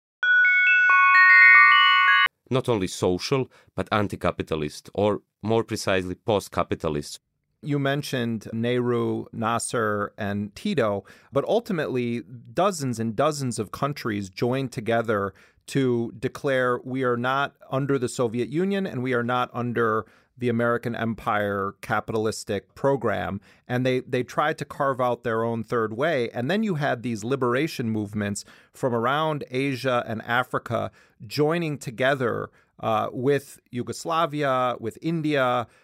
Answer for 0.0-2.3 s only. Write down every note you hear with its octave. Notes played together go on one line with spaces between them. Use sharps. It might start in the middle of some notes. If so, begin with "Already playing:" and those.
F#6
C#7
E7
C#6
A#6
C7
C#7
D6
F#7
C#7
G#6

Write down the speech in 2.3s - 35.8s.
not only social, but anti capitalist, or more precisely, post capitalist. You mentioned Nehru, Nasser, and Tito, but ultimately, dozens and dozens of countries joined together to declare we are not under the Soviet Union and we are not under the American empire capitalistic program. And they, they tried to carve out their own third way. And then you had these liberation movements from around Asia and Africa joining together uh, with Yugoslavia, with India,